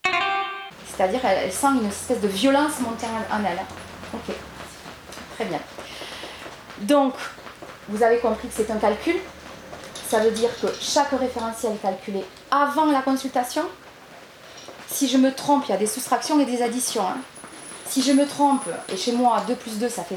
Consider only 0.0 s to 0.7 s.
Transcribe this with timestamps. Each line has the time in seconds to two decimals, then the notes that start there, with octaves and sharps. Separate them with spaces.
0.05 F#4
0.13 F4
0.21 G4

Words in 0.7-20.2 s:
C'est-à-dire elle, sent une espèce de violence monter en, elle. Ok. Très bien. Donc vous avez compris que c'est un calcul. Ça veut dire que chaque référentiel est calculé avant la consultation. Si je me trompe, il y a des soustractions et des additions. Hein. Si je me trompe, et chez moi 2 plus 2 ça fait